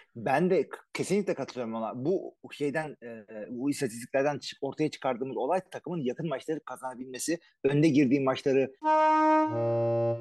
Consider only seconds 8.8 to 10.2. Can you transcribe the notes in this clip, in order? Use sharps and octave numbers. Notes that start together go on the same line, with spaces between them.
D#4
A#2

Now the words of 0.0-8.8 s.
Ben de kesinlikle katılıyorum ona. Bu şeyden e, bu istatistiklerden ortaya çıkardığımız olay takımın yakın maçları kazanabilmesi, önde girdiği maçları